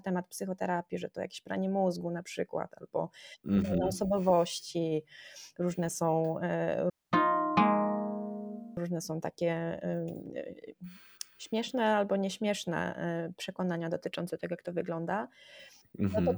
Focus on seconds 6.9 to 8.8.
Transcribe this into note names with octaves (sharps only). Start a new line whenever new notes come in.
D#4 F4
G#3 A#3